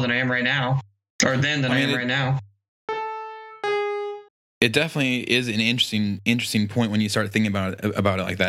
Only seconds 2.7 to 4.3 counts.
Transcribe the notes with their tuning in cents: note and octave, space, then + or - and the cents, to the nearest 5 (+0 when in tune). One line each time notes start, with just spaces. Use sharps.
A4 -5
G#4 -20